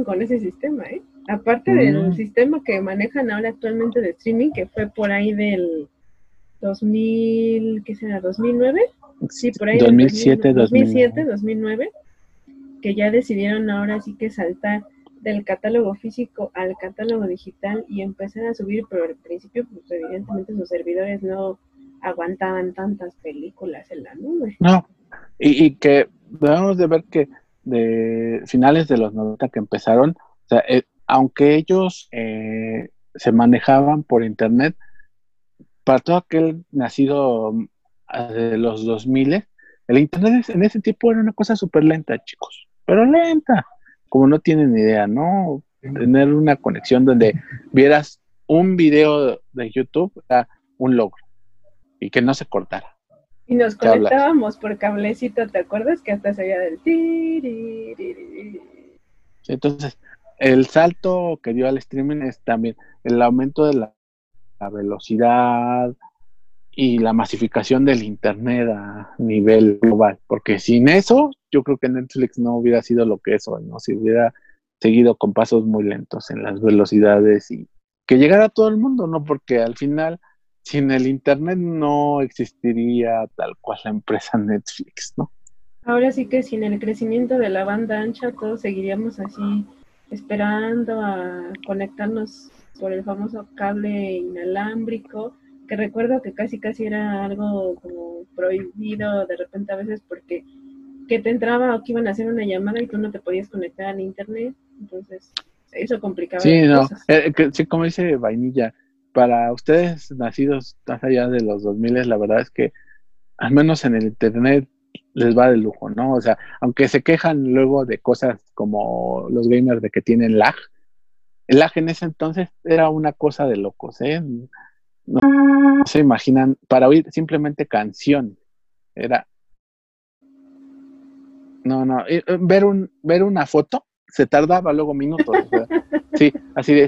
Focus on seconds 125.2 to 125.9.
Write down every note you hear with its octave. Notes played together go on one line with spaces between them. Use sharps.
C#4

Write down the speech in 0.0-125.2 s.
con ese sistema, ¿eh? Aparte del mm. sistema que manejan ahora actualmente de streaming, que fue por ahí del 2000, ¿qué será? ¿2009? Sí, por ahí. 2007, 2007, 2009 que ya decidieron ahora sí que saltar del catálogo físico al catálogo digital y empezar a subir, pero al principio, pues evidentemente sus servidores no aguantaban tantas películas en la nube. No, y, que debemos de ver que de finales de los 90 que empezaron, o sea, eh, aunque ellos eh, se manejaban por internet, para todo aquel nacido mm, de los 2000, el internet en ese tiempo era una cosa súper lenta, chicos, pero lenta, como no tienen idea, ¿no? Tener una conexión donde vieras un video de YouTube era un logro y que no se cortara. Y nos conectábamos por cablecito, ¿te acuerdas? Que hasta se veía del... Entonces, el salto que dio al streaming es también el aumento de la, velocidad y la masificación del Internet a nivel global. Porque sin eso, yo creo que Netflix no hubiera sido lo que es hoy, ¿no? Si hubiera seguido con pasos muy lentos en las velocidades y que llegara todo el mundo, ¿no? Porque al final, sin el Internet no existiría tal cual la empresa Netflix, ¿no? Ahora sí que sin el crecimiento de la banda ancha, todos seguiríamos así esperando a conectarnos por el famoso cable inalámbrico, que recuerdo que casi casi era algo como prohibido de repente a veces porque que te entraba o que iban a hacer una llamada y tú no te podías conectar al internet, entonces eso complicaba. Sí, no, eh, sí, como dice Vainilla, para ustedes nacidos más allá de los 2000, la verdad es que al menos en el internet les va de lujo, ¿no? O sea, aunque se quejan luego de cosas como los gamers de que tienen lag, el lag en ese entonces era una cosa de locos, ¿eh? No